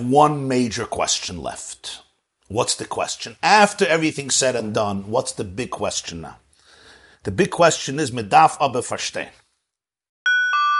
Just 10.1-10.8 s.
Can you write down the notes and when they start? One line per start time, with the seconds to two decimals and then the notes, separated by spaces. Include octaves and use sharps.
10.26 F#6
10.53 D6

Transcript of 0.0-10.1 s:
one major question left. What's the question? After everything's said and done, what's the big question now? The big question is Medaf Verstehen.